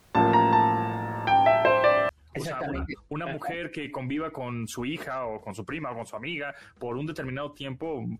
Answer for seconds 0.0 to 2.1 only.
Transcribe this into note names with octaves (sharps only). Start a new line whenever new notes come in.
A1 A2 F3 A#3 A5
A#5
A5
G5
E5
C5
D5